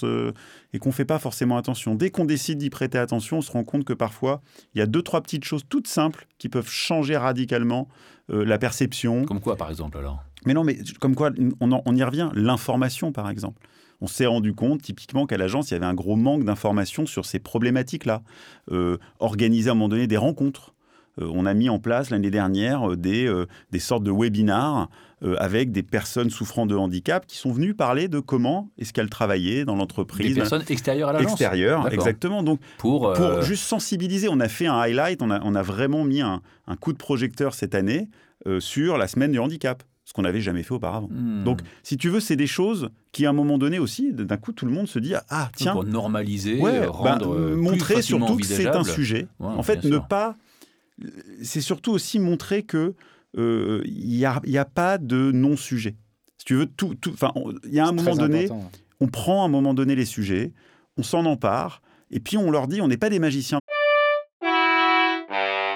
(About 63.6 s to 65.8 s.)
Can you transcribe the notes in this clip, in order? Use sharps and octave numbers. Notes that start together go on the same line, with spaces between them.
D5
E4 F#4
G2